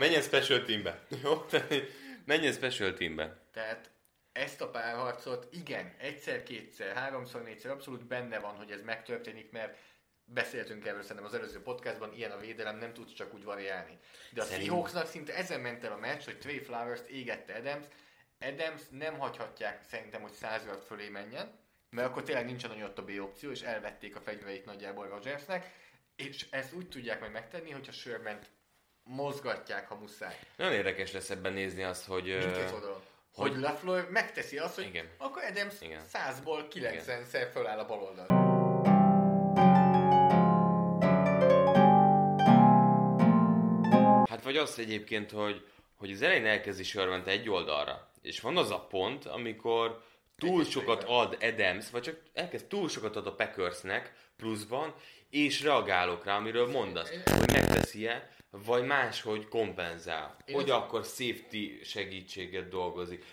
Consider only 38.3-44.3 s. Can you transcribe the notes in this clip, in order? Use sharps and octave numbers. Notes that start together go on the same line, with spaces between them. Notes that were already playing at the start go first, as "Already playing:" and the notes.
Already playing: C3 D#3 F#3 B3 F#5
G2 E3 G3
F#2 C#3 F#3 G5
A5
G#5
F#5
G#2 F3 G#3
F#2 D3 F#3 E5
D5
C5
C#5
G#5
G2 D3 G3 B3 G5
G5
C3 E3 G3 A#3 G#5
A#2 F3 A3
A5
B2 G#3 C4 G#5